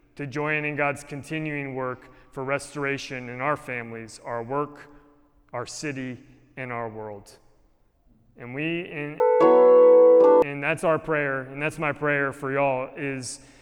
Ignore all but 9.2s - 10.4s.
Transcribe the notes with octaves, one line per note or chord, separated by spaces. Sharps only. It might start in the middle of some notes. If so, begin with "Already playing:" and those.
Already playing: A4 B4
F#3 B3 E4 C#5 E5
G3 D4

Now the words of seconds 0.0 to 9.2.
to join in God's continuing work for restoration in our families, our work, our city, and our world. And we and,